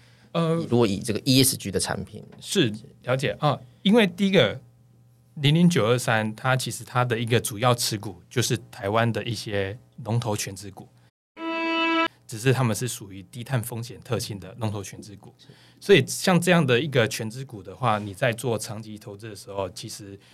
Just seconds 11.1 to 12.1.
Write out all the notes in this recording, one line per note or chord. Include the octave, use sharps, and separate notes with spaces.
E4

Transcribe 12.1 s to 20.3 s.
只是他们是属于低碳风险特性的龙头全资股，所以像这样的一个全资股的话，你在做长期投资的时候，其实